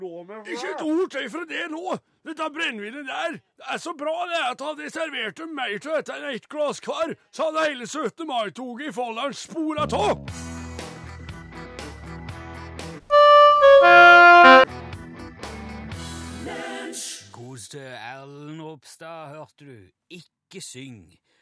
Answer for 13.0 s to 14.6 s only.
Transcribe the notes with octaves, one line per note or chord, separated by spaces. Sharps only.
D5
C#5
F4
C4